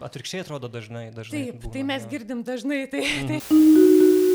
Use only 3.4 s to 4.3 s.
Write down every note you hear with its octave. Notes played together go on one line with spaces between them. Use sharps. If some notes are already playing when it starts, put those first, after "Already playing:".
D#4
F#4
F#4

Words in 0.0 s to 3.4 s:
atvirkščiai atrodo dažnai. dažnai Taip, būna, tai mes ja. girdim dažnai, tai, tai